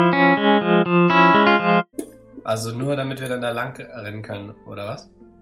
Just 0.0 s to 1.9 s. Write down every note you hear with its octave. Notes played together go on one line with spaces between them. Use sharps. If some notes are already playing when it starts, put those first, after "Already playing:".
Already playing: F3 E4
C#4
G#3
F3
F3
C#4 E4
G#3
F4
F3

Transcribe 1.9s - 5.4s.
Also nur damit wir dann da lang rennen können, oder was?